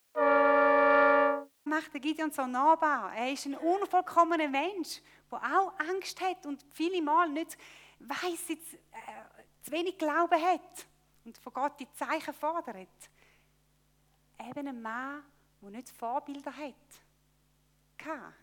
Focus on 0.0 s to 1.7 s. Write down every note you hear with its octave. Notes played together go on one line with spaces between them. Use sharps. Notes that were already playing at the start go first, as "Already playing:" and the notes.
C#4 A#4 D5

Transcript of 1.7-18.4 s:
macht Gideon so nahbar. Er ist ein unvollkommener Mensch, der auch Angst hat und viele Mal nicht weiß, äh, zu wenig Glauben hat und von Gott die Zeichen fordert. Eben ein Mann, der nicht Vorbilder hat